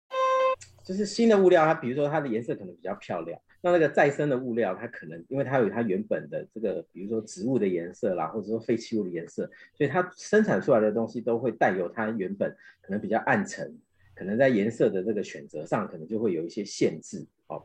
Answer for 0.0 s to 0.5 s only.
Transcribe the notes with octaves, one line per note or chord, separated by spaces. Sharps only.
C5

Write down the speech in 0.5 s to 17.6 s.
就是新的物料，它比如说它的颜色可能比较漂亮，那那个再生的物料，它可能因为它有它原本的这个，比如说植物的颜色啦，或者说废弃物的颜色，所以它生产出来的东西都会带有它原本可能比较暗沉，可能在颜色的这个选择上，可能就会有一些限制哦。